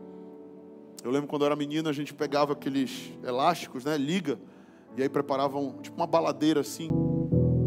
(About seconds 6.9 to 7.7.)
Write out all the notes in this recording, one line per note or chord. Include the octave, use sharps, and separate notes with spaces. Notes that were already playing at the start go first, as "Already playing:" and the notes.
Already playing: F#1 F#2 E3 B3
E1 E2 B2 F#3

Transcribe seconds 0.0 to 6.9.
Eu lembro quando eu era menino, a gente pegava aqueles elásticos, né? Liga. E aí preparavam tipo uma baladeira assim.